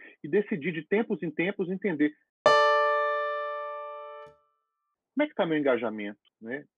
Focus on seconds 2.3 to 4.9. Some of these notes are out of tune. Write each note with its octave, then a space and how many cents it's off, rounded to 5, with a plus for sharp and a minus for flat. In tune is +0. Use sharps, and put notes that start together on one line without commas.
A4 +0 D5 +0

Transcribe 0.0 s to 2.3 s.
e decidir de tempos em tempos entender